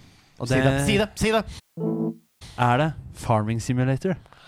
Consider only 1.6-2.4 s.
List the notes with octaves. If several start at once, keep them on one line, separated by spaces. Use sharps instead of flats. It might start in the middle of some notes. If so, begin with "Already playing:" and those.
E3 A3 A#3 E4 A4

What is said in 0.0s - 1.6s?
og Si det. Si det! Si det!